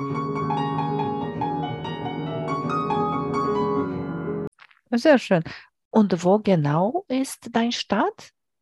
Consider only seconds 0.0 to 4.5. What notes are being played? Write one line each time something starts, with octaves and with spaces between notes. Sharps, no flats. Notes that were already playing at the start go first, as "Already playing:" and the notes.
Already playing: C#3 C#6
D#2
C#6
G#3
C#6
D#2
G#5
C#3 A#5
D#2
G#5
G#3
D#2 G#5
E2 A#5
E1
G#5
D#3
F#5
E1
E2 A#5
E1 F#5
D#3
E5
E1
C#3 C#6
E2
D#6
G#3
G#5
E2
C#3 C#6
E2
C#6
G#3
B5
E2
F#2
F#1
E3
G#3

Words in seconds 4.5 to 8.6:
Sehr schön. Und wo genau ist dein Stadt?